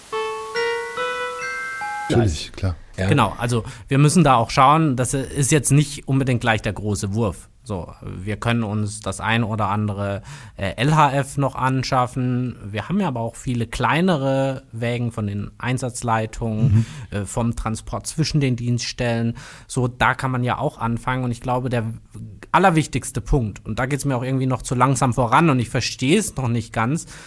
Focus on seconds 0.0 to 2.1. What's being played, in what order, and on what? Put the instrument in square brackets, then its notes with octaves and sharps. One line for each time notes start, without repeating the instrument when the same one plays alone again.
[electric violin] A4 [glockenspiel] C#6
[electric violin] A#4 [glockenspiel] F#6 B6
[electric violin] B4 [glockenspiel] E6
[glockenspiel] G6 C7 E7
G#5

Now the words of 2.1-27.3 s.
Natürlich, klar. Ja. Genau, also wir müssen da auch schauen, das ist jetzt nicht unbedingt gleich der große Wurf. So, wir können uns das ein oder andere äh, LHF noch anschaffen. Wir haben ja aber auch viele kleinere Wägen von den Einsatzleitungen, mhm. äh, vom Transport zwischen den Dienststellen. So, da kann man ja auch anfangen. Und ich glaube, der allerwichtigste Punkt, und da geht es mir auch irgendwie noch zu langsam voran und ich verstehe es noch nicht ganz,